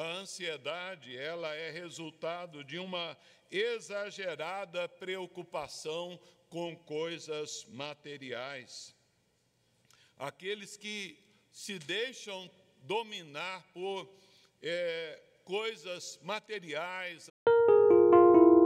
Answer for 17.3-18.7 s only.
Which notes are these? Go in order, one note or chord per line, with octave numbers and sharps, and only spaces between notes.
A#4
G#4
F4
F4
E4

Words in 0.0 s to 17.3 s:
ansiedade, ela é resultado de uma exagerada preocupação com coisas materiais. Aqueles que se deixam dominar por é, coisas materiais,